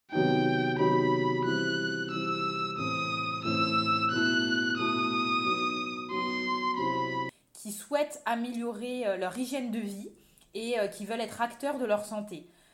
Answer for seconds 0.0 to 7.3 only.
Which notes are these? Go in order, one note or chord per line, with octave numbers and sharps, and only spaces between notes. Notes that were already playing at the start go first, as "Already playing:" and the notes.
C3 D#3 F#3 B3 D#4 G5
C3 D#3 F#3 B3 D#4 B5
E3 G3 C4 E4 F#6
E3 G3 C4 E4 E6
A2 E3 A3 C4 D#6
A2 E3 A3 C4 E6
B2 A3 E4 F#6
B2 A3 E4 D#6
F#3 B3 D#4
F#3 B3 D#4 C6
C3 F#3 C4 E4 B5